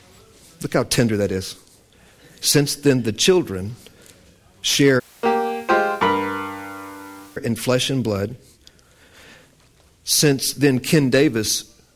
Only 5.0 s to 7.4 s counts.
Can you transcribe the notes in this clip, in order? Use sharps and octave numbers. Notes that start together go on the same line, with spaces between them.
A#3 G4
G#3 F4 G4 C5
G2 A#4 B5